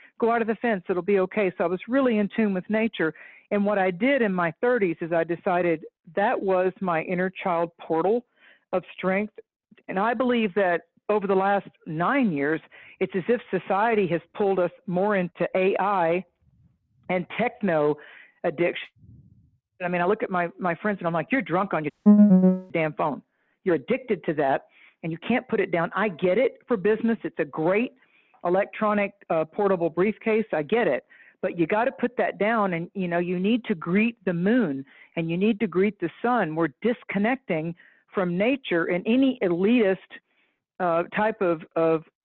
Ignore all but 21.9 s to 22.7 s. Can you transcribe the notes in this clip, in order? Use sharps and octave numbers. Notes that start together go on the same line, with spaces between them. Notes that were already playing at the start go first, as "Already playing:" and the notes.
G#3
G#3
F#3
F#3